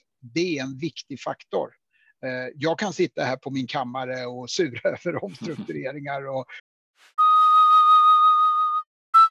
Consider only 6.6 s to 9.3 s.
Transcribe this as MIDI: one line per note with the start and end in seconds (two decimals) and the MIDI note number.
7.18 8.78 87
9.14 9.24 88